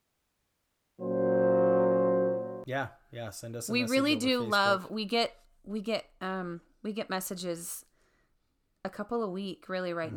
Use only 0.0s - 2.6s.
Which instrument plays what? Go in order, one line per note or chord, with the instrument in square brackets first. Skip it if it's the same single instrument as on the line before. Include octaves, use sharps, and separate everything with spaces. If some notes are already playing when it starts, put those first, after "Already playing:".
[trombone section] A#2 F#3 C#4 C5